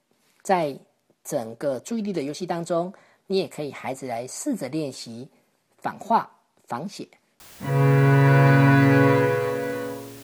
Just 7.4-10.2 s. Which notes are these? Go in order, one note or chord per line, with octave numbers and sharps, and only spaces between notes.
A#2 C#3 B4